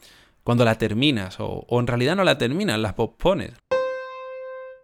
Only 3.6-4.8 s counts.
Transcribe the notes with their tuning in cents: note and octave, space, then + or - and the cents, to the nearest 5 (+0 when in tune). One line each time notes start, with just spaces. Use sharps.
C5 -15